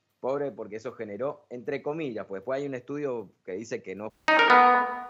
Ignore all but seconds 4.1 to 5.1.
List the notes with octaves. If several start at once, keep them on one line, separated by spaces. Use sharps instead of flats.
D#4
A#4
B3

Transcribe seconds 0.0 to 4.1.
pobre porque eso generó, entre comillas, pues después hay un estudio que dice que no